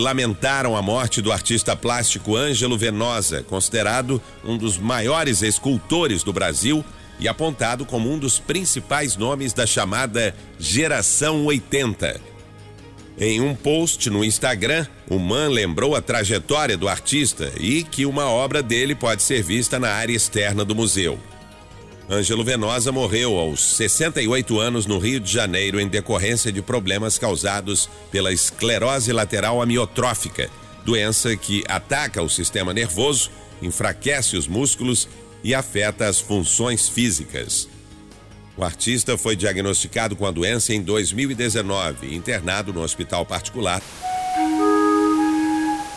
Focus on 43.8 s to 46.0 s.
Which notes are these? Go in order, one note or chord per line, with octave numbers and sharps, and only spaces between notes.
F#5
D#4
G#4
G#5